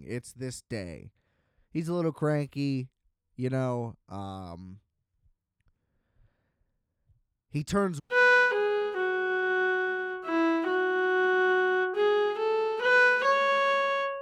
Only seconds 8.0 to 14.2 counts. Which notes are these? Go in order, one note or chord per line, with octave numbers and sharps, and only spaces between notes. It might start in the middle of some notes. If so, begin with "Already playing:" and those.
B4
G#4
F#4
E4
F#4
G#4
A4
B4
C#5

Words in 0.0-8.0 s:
it's this day. He's a little cranky, you know. Um, he turns